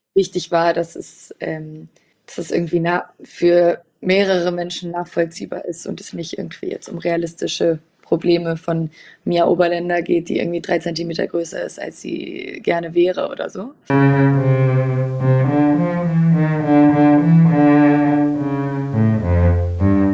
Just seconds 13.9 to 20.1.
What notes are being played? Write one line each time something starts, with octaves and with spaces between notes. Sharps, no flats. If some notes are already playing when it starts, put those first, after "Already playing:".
Already playing: C#3
C3
C3
D3
F3
E3
D#3
D3
D3
E3
D3
C#3
A2
F2
G2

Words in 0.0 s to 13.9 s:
wichtig war, dass es, ähm, dass es irgendwie für mehrere Menschen nachvollziehbar ist und es nicht irgendwie jetzt um realistische Probleme von Mia Oberländer geht, die irgendwie drei Zentimeter größer ist, als sie gerne wäre oder so.